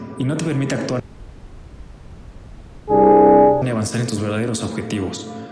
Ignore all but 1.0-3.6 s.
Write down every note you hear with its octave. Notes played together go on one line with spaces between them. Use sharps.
C2 C3 D4 G#4